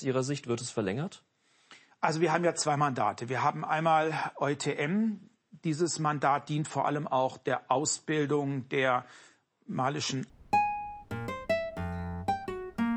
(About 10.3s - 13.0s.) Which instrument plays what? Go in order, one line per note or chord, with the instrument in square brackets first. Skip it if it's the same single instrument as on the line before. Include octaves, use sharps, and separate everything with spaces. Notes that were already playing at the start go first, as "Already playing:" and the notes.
[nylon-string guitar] G#5
A#2
C5
E5
F2
G5
F#4
A#3